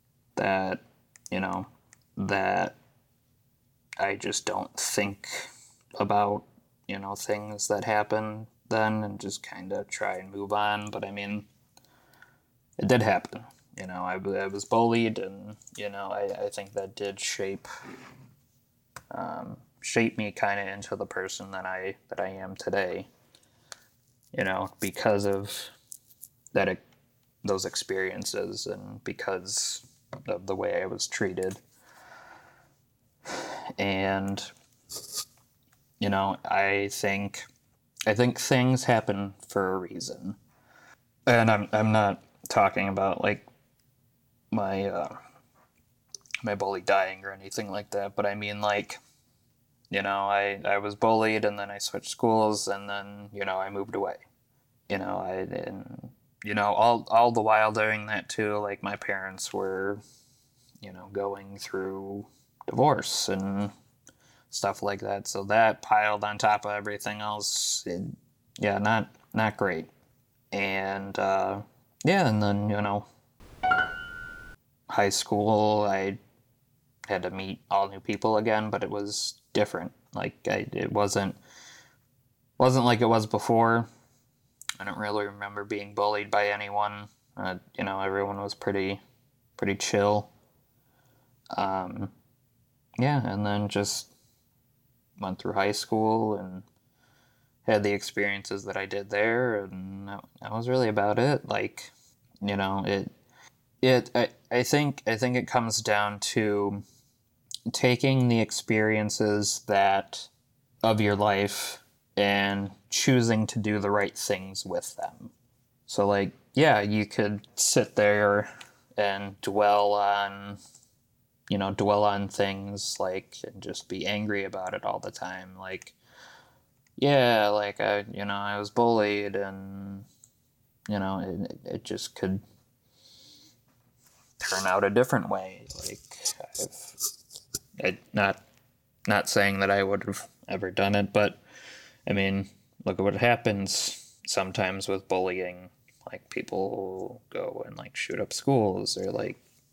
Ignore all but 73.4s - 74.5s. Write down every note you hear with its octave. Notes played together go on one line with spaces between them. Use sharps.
F#5
F6
F#6